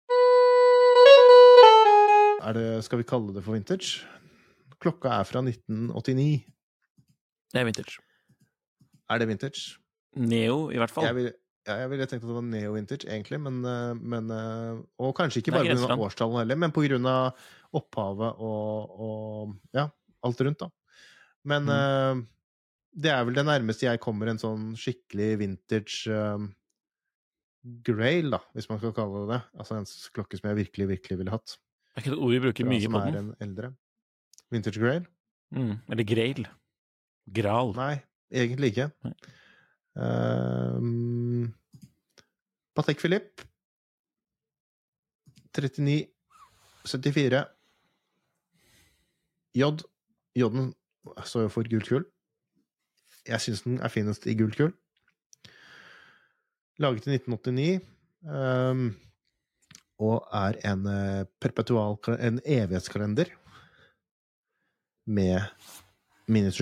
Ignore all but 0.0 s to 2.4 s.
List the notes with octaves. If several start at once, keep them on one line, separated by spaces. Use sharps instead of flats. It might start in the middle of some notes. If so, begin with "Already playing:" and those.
B4
B4
C#5
B4
B4
B4
A4
G#4
G#4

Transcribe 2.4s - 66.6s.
det, Skal vi kalle det for vintage? Klokka er fra 1989. Det er vintage. Er det vintage? Neo, i hvert fall. Jeg ville ja, jeg ville tenkt at det var neo-vintage, egentlig, men, eh, men eh, Og kanskje ikke bare pga. årstallene heller, men pga. opphavet og, og Ja, alt rundt, da. Men Mm. eh, det er vel det nærmeste jeg kommer en sånn skikkelig vintage grail, da, hvis man skal kalle det det. Altså en klokke som jeg virkelig, virkelig ville hatt. Det er ikke et ord vi bruker mye som på er den. en eldre. Vintage grail? Mm. Eller grail. Gral. Nei, egentlig ikke. Nei. Um, Patek Philippe 39 74 J. J-en står jo for gult kull. Jeg syns den er finest i gult kull. Laget i 1989. um, og er en eh, perpetual en evighetskalender med minute